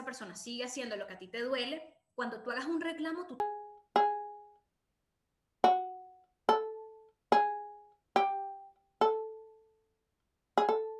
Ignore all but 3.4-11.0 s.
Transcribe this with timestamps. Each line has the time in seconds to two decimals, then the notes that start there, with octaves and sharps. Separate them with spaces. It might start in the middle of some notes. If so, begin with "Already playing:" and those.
Already playing: G#4
3.96 G#4
5.64 F#4
6.49 A4
7.32 G#4
8.16 G4
9.01 A4
10.58 G#4
10.69 A4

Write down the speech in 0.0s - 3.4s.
persona sigue haciendo lo que a ti te duele, cuando tú hagas un reclamo, tú